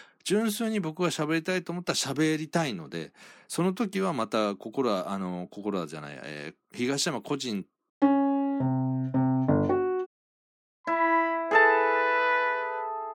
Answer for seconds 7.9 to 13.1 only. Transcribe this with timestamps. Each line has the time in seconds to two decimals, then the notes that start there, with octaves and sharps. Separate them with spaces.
8.02 C#4
8.60 C3
9.14 C3
9.48 G1
9.69 F#4
10.87 E4 B5
11.51 G#4 A4 B4 A5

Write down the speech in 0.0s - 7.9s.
純粋に僕は喋りたいと思ったら喋りたいので、その時はまた心は、あの、心はじゃない、えー、東山個人